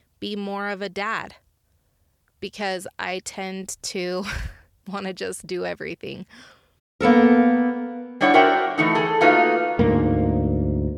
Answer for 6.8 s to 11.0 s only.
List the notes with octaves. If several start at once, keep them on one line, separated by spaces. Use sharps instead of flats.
A#3 B3 A4 A#4
G3 D4 E4 C#5 D5 F#5
F#4 A#4 C5 D5 E5 G5
E3 A3 D#4
G#4 A4
A3 A#3 D#4 F4 F#4 B4
D2 G#2 A#3